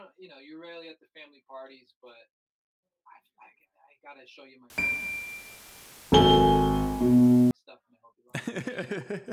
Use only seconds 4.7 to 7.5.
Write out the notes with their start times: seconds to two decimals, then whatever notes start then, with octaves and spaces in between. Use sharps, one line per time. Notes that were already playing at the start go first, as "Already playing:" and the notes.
4.78 D7
6.12 G#1 A4 G#5 G7
7.01 B2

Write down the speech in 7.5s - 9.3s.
stuff and I hope you like